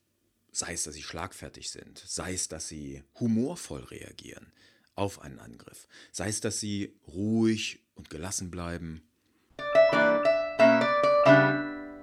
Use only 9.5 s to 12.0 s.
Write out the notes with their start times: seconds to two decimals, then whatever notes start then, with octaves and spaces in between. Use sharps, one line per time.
9.59 D5
9.75 E5
9.92 E3 G3 A#3 D4 D5
10.25 E5
10.59 B2 A#3 C#4 E5
10.81 D5
11.03 D5
11.25 C#3 G3 B3 D4 E5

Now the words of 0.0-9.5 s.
Sei es, dass sie schlagfertig sind, sei es, dass sie humorvoll reagieren auf einen Angriff, sei es, dass sie ruhig und gelassen bleiben,